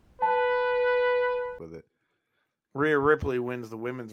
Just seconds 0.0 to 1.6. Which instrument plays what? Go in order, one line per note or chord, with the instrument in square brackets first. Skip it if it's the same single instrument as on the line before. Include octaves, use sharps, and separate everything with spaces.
[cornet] B4 [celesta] A5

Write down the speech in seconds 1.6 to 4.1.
with it. Rhea Ripley wins the women's